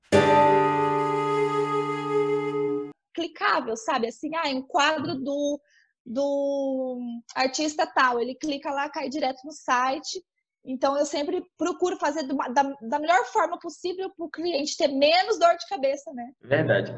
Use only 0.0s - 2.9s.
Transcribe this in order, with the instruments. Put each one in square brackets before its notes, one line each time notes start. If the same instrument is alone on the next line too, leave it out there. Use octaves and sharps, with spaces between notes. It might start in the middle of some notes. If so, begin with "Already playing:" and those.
[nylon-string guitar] D3 G4 D5 [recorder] G#4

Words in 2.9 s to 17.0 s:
clicável, sabe? Assim, ah, um quadro do do artista tal, ele clica lá, cai direto no site então, eu sempre procuro fazer da, da melhor forma possível para o cliente ter menos dor de cabeça, né? Verdade.